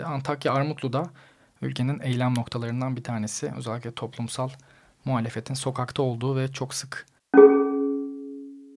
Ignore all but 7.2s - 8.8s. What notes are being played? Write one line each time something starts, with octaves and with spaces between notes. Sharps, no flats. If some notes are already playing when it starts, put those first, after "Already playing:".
C#4 G#4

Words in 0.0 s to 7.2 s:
Antakya Armutlu'da ülkenin eylem noktalarından bir tanesi. Özellikle toplumsal muhalefetin sokakta olduğu ve çok sık